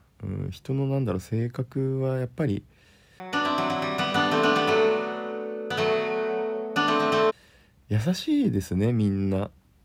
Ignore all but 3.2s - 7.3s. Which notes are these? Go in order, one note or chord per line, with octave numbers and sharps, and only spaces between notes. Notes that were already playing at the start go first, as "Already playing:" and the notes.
Already playing: F#3
B3 D4
C4 E4
F#3
F#3
G3
G3 B3
B3 D4
A3 C4
B3 D4
G3 B3
F#3 A3
B3
F#3 A3
B3 D4
A3 C4
A3 C4
A3 C4